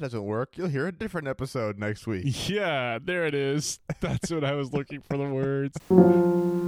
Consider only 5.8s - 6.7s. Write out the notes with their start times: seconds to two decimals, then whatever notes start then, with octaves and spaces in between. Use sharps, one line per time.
5.90 F#3
5.98 F3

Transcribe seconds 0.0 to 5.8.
doesn't work, you'll hear a different episode next week. Yeah, there it is. That's what I was looking for the words